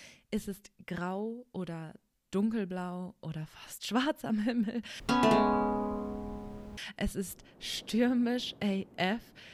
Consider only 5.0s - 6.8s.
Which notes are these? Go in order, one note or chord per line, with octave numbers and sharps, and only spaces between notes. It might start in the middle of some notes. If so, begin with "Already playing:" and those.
B3 C#4
A3
G#3